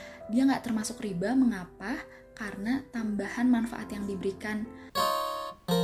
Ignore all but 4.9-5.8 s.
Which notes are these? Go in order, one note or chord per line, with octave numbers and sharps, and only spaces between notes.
D#4 F4 C#5
F3 A#4